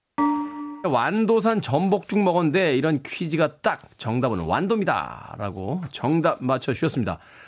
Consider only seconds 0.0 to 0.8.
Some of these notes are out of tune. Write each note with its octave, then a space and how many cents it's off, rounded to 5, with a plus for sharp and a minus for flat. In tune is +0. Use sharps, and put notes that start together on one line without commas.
D4 +0 D6 -35